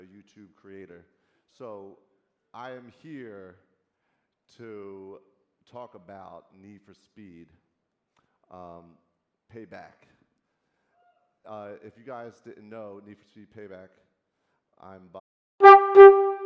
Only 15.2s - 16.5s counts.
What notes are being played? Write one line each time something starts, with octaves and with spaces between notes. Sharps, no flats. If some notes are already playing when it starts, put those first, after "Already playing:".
G4
G4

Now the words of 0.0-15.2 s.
a YouTube creator. So I am here to talk about Need for Speed um, Payback. Uh, if you guys didn't know, Need for Speed Payback, I'm